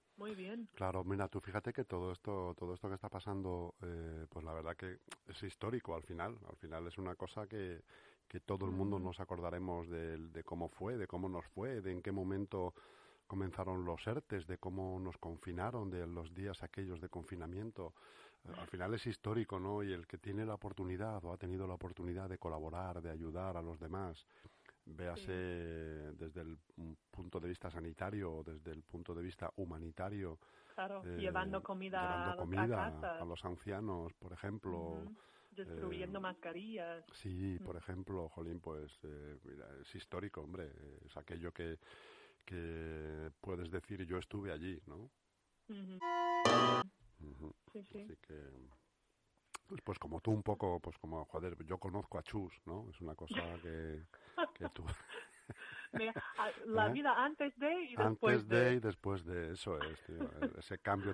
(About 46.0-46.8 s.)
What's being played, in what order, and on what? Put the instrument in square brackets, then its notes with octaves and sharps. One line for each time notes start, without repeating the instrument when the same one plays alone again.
[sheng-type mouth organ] F4 B5
[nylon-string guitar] B2 [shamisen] E4 D5 [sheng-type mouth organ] G4 B4 [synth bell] D#6 F#7 G7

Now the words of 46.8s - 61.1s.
Sí, sí. Así que, pues, pues como tú un poco, pues como, joder, yo conozco a Chus, ¿no? Es una cosa que, que tú... La ¿Eh? vida antes de y después Antes de y después de eso es, tío, ese cambio